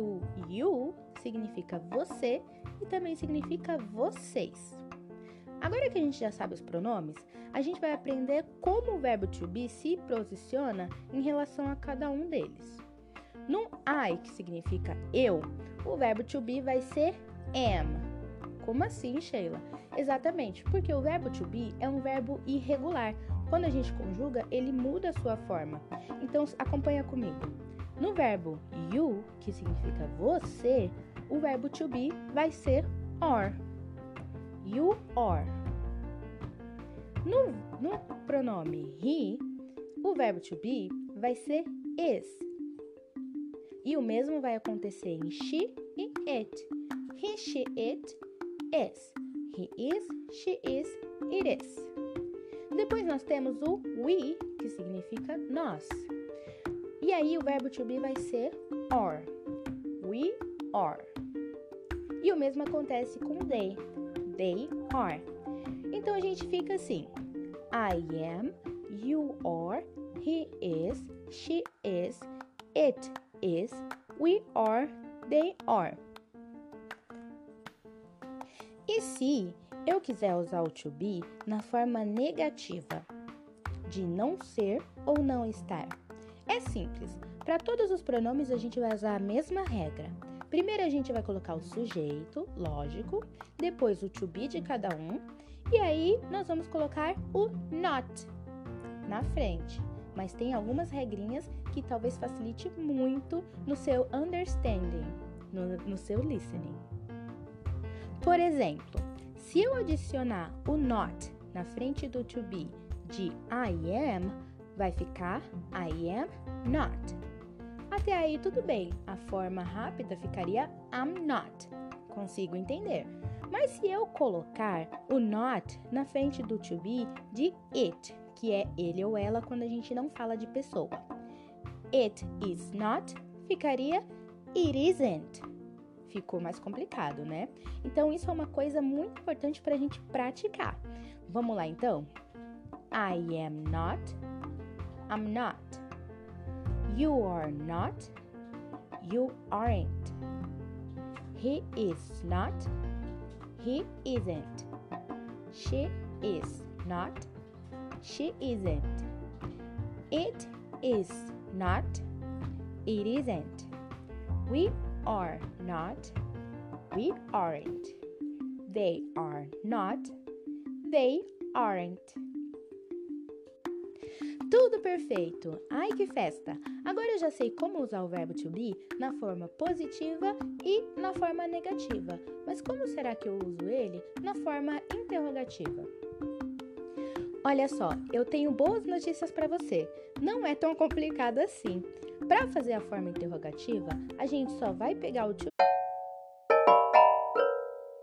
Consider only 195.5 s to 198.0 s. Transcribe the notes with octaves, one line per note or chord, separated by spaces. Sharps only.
C#5 E5 F#5 A5
A#4 C#5 D#5 G#5 A5
G4 A#4 D5 F5 G#5 B5
D#5 F5 F#5 G#5 A#5 B5
A#4 B4 C#5